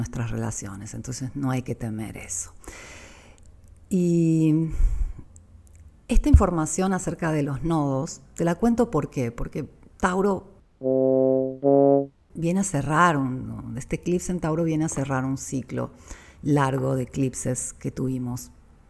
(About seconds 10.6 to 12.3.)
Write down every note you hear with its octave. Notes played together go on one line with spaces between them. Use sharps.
C3
C#3